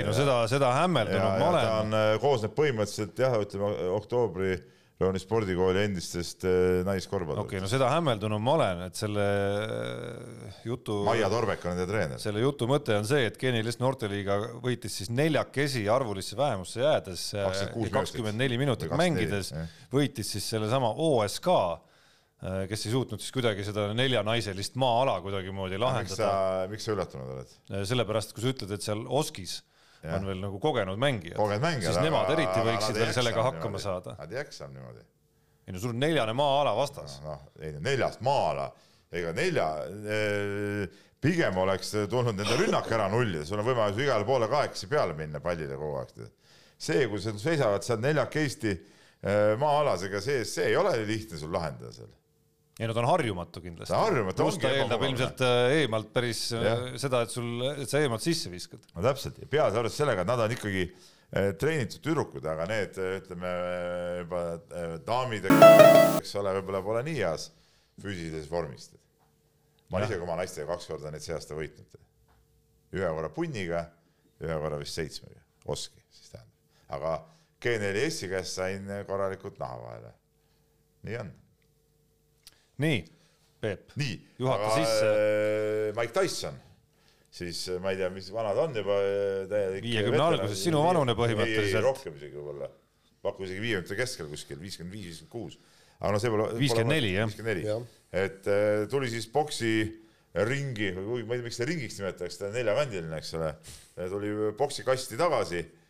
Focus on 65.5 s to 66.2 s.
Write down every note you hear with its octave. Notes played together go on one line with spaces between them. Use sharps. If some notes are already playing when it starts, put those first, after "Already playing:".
Already playing: D#3 F#3 A3 C#4 E4
E5
D#5
E5
E5